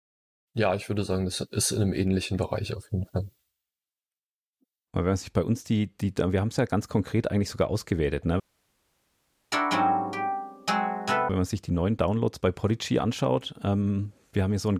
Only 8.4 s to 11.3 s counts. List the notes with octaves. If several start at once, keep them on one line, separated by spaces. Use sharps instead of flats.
D4 E4 F#4 A4 A#4
G#2 F#3 G3 C4 C#4
G4
F#3 G#3 C4 F#4 G#4
C3 B3 A4 B4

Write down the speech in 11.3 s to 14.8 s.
wenn man sich die neuen Downloads bei Podigy anschaut, ähm, wir haben hier so einen